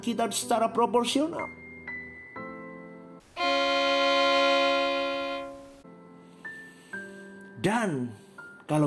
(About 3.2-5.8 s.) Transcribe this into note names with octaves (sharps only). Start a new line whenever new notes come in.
C#4 F4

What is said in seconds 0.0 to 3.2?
kita secara proporsional.